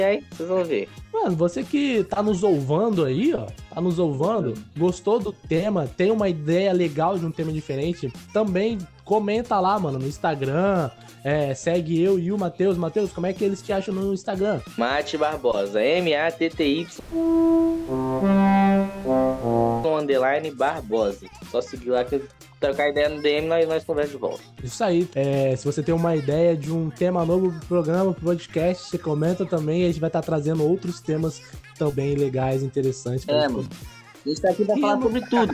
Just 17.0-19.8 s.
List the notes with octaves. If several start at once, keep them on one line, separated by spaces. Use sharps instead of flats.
E4
C3
G3
C3
A#2